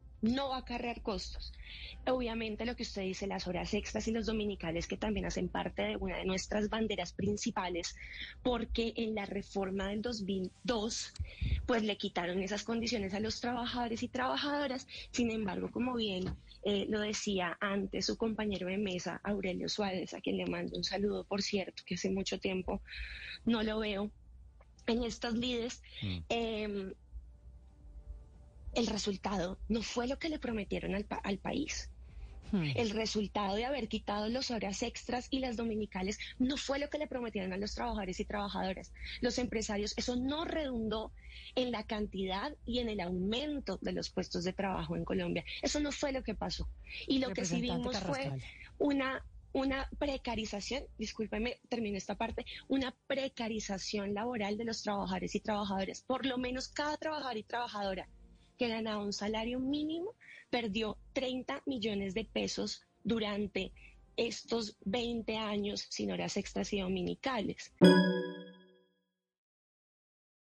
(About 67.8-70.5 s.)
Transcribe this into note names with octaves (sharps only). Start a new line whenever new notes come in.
F#2 F3 F#3 D4 B4 G#6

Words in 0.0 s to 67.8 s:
no va a acarrear costos. Obviamente lo que usted dice, las horas extras y los dominicales, que también hacen parte de una de nuestras banderas principales, porque en la reforma del 2002, pues le quitaron esas condiciones a los trabajadores y trabajadoras. Sin embargo, como bien eh, lo decía antes su compañero de mesa, Aurelio Suárez, a quien le mando un saludo, por cierto, que hace mucho tiempo no lo veo en estas lides. Mm. Em, el resultado no fue lo que le prometieron al, país. Hmm. El resultado de haber quitado las horas extras y las dominicales no fue lo que le prometieron a los trabajadores y trabajadoras. Los empresarios, eso no redundó en la cantidad y en el aumento de los puestos de trabajo en Colombia. Eso no fue lo que pasó. Y lo que sí vimos fue una una precarización, discúlpeme, termino esta parte, una precarización laboral de los trabajadores y trabajadoras. Por lo menos cada trabajador y trabajadora que ganaba un salario mínimo perdió 30 millones de pesos durante estos 20 años sin horas extras y dominicales.